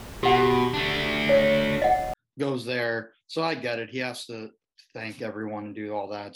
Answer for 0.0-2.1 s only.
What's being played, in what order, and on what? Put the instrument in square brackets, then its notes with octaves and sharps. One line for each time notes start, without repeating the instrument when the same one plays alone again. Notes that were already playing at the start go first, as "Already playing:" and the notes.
[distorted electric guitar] B2 [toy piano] G4 F#5
[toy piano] G4
[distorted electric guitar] A3 D4
[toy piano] C#5
D#5 F#5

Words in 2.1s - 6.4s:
Goes there, so I get it. He has to thank everyone and do all that.